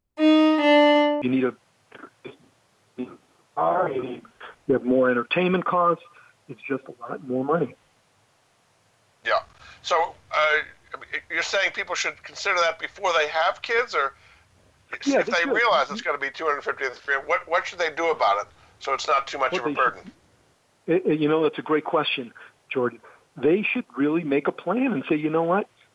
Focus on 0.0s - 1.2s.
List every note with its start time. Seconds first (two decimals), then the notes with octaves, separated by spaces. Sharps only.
0.19 D#4
0.61 D4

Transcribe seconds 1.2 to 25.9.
You need a car, you, need, you have more entertainment costs. It's just a lot more money. Yeah. So uh, you're saying people should consider that before they have kids, or yeah, if they, should. realize it's going to be 250, what what should they do about it so it's not too much What of a burden? It, it- you know, that's a great question, Jordan. They should really make a plan and say, you know what,